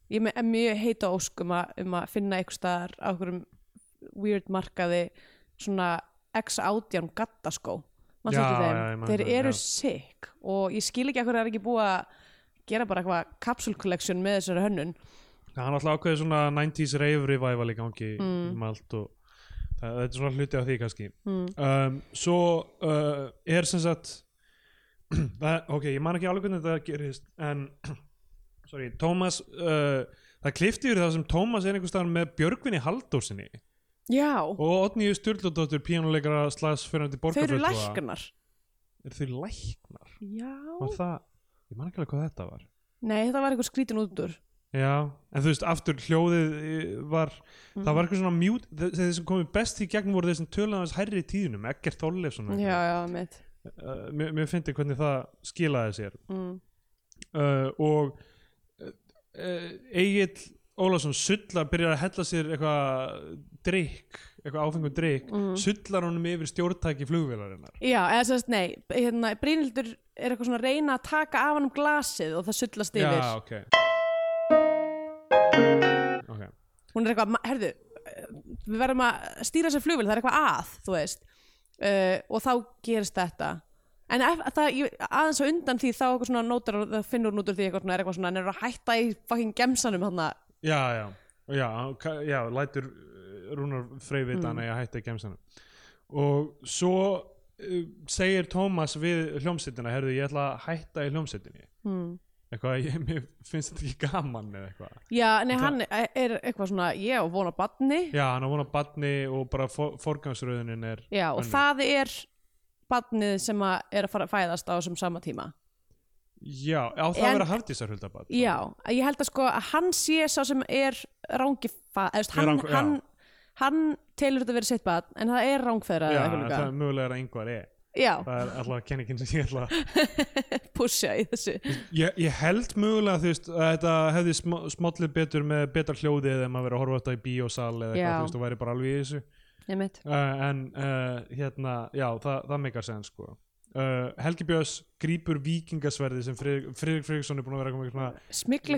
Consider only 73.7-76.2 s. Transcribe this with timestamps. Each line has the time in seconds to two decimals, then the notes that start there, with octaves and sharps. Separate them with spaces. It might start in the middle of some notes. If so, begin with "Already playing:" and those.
73.73 E5 C6
74.50 D#4
75.31 C5 D#5 G#5
75.53 C#3 A#3 D#4
75.82 C4 F#4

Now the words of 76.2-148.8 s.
ok Hún er eitthvað, herðu við verðum að stýra sér flugvél, það er eitthvað að þú veist. Uh, og þá gerist þetta. En ef, það, ég, aðeins á undan því þá eitthvað svona nótar og það finnur nút úr því eitthvað svona, er eitthvað svona, hann er að hætta í fucking gemsanum hann Já, já, já, já, já lætur uh, Rúnar Frey vita hann að ég hætti að gemsanum. Og svo uh, segir Tómas við hljómsveitina, herðu, ég ætla að hætta í hljómsveitinni. Hmm. Eitthvað, ég, mér finnst þetta ekki gaman eða eitthvað. Já, nei, hann er eitthvað svona ég á vona badni Já, hann á vona badni og bara for, forgangsröðunin er Já, og önnur. það er badnið sem að er að fara að fæðast á þessum sama tíma. Já, á það En- vera hafdísar huldabad Já, ég held að sko að hann sé sá sem er rángi fa- eða, hann, rang- hann, hann telur þetta verið sitt bad en það er rángfæðra Já, það er mögulega að einhver er Já, Það er alltaf kenningin sem ég ætla að pusha í þessu. Ég, ég held mögulega þú veist að þetta hefði sm smollið betur með betra hljóði eða maður verið að horfa þetta í bíósal eða eitthvað, þú veist, og væri bara alveg í þessu. Uh, en uh, hérna, já, það, það meikar sen sko. Uh, Helgi Björns grípur vikingasverði sem Friðrik Friðriksson er búin að vera eitthvað svona smikla